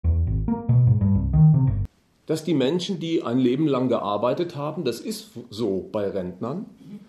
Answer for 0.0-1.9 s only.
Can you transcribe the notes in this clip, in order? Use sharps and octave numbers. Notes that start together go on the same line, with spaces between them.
E2
G#1
A#3
B2
G#2
G2
C2
D#3
C3
G1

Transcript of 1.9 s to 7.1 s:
dass die Menschen, die ein Leben lang gearbeitet haben, das ist so bei Rentnern,